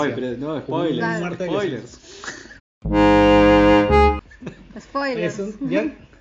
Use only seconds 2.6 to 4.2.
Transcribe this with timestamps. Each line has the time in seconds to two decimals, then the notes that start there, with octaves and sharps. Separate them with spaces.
2.85 A1 G#2
3.90 D2 G#4